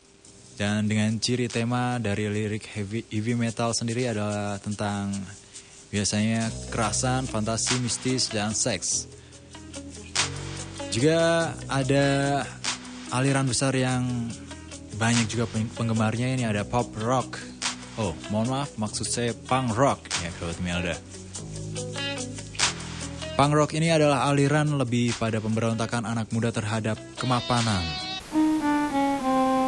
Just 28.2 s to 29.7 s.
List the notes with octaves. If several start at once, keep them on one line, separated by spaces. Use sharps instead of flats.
D#4
D4
C#4
C4